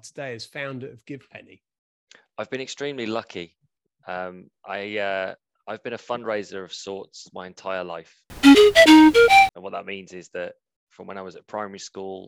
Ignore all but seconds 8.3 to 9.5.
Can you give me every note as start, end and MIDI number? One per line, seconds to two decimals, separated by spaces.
8.44 8.55 61
8.56 8.68 68
8.75 8.83 76
8.87 9.08 63
9.14 9.28 70
9.29 9.41 79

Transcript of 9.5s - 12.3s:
and what that means is that from when I was at primary school